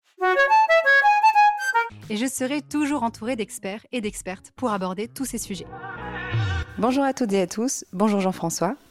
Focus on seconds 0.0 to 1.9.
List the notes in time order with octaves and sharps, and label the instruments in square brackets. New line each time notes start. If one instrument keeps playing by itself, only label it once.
[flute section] F#4
C#5
A5
E5
C#5
G#5
A5
G#5
G6
A#4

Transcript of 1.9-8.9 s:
et je serai toujours entourée d'experts et d'expertes pour aborder tous ces sujets. Bonjour à toutes et à tous, bonjour Jean-François.